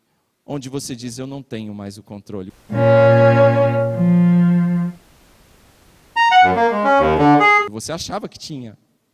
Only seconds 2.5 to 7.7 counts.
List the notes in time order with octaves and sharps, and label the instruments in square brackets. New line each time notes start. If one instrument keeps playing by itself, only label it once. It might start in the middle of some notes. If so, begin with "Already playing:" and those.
[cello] A#2 C#4
F3
[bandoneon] A#5
F#5
F#2
A#3
G#3
C#4
D#2
D3
G#4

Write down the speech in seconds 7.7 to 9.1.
Você achava que tinha.